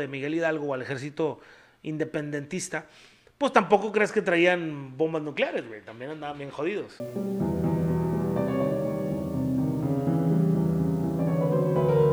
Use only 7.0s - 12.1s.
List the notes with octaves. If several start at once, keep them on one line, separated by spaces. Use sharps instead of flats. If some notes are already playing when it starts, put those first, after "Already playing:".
Already playing: B2 D5
G3
E2
E2
B2
G3
C3 D5
C#5
D#3 D5
G3
E2
C3
D#3
C#3
E3
G3
E2
C#3
E3
D5
D3 C#5
B4
F#3 C5
D2 B4
A#4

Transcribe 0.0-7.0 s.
de Miguel Hidalgo o al ejército independentista, pues tampoco crees que traían bombas nucleares, güey. También andaban bien jodidos.